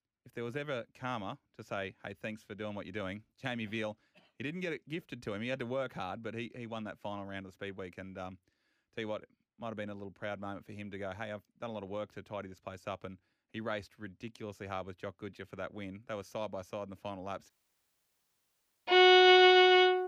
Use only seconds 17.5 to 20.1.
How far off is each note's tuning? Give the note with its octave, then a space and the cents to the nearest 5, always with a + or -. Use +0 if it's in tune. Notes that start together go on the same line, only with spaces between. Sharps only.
F#4 -10